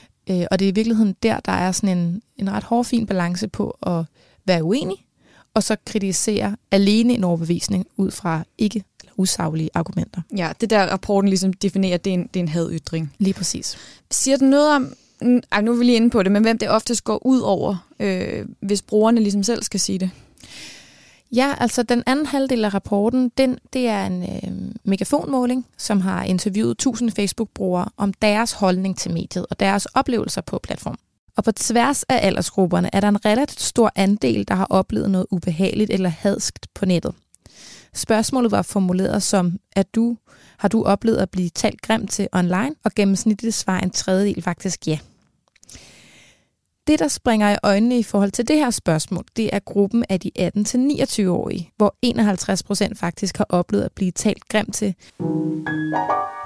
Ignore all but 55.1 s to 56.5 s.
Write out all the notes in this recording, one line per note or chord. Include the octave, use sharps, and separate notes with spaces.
D#3 E3 F#3
D#3 G#6
C#5 F#5 G#5 A#5
D5 F#5 G5 A#5 C#6 D6